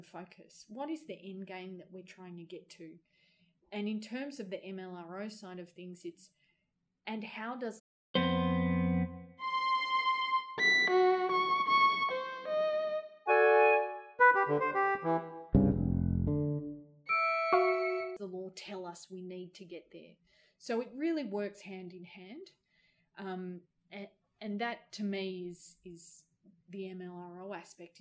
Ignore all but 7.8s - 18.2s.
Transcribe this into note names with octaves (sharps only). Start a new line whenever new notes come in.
F2 B3 C5
C6
B6
F#4
C#6
C#6
C5
D#5
F#4 A4 D5 G#5
B4
G4
D3
C5
G4
E3
C2 G2 C#3
F1
D3
E5 E6 C#7 D7
F#4 F5 C#6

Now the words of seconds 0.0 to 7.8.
focused. What is the end game that we're trying to get to? And in terms of the MLRO side of things, it's and how does